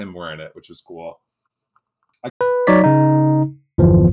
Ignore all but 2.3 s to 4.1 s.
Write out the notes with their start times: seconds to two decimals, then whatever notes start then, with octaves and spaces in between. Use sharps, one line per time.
2.41 B4
2.67 F#3 D#4 C#5 D5 B6
2.84 C#3 D#4
3.78 G1 E2 E3 F3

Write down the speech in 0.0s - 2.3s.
him wearing it, which is cool. I